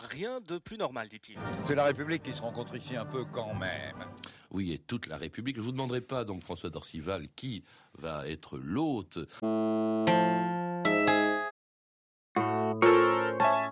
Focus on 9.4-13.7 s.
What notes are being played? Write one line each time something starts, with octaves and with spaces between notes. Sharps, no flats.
A2
F3
G#2 E5
G#4
A2 A3 F#4
C#4 F4 A4 A#4 C5 C#5 C#6
C#4 E5 G#5 A5